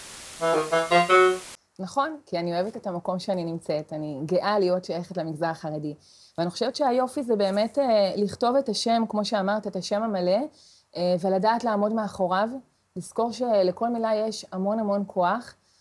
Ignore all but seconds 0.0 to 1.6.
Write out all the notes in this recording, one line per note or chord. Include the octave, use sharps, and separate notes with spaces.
E3
D#3
E3
F3
F#3